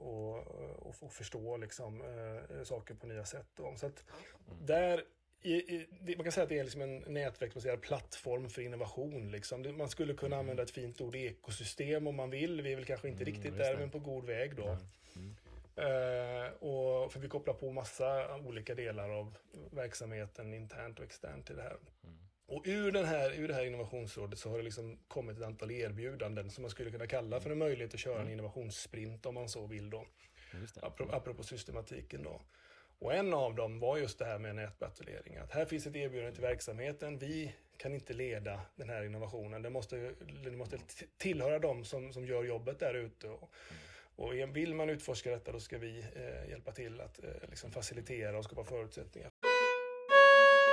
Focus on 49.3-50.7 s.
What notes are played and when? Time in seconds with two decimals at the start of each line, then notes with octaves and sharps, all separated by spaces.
49.44 B4
50.11 C#5